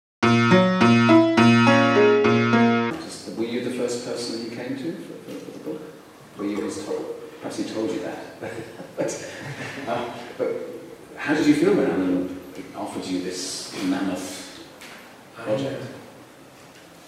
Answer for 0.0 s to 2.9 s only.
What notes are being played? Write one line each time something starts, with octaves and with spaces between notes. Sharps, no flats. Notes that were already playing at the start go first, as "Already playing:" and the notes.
A#2
F#3
A#2
E4
A#2
C#4
G#3
A#2
A#3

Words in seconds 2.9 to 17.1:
artist, were you the first person that he came to for, for, for the book? Were you his top? Perhaps he told you that. but, uh, but how did you feel when Alan offered you this mammoth project?